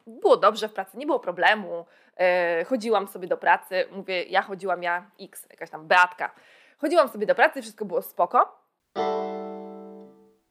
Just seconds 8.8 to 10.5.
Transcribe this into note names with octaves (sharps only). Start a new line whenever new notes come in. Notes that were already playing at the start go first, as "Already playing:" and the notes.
G3 E4 F#4 A4 B5 C6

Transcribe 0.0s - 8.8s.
Było dobrze w pracy, nie było problemu. Yy, chodziłam sobie do pracy, mówię, ja chodziłam, ja X, jakaś tam Beatka. Chodziłam sobie do pracy, wszystko było spoko.